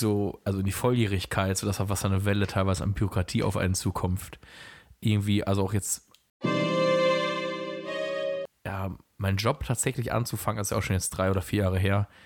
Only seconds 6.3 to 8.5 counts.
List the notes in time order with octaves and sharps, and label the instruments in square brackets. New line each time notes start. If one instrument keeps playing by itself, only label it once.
[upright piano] E3 G3 C4 D#4 [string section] C5 D5
[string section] C#5 D#5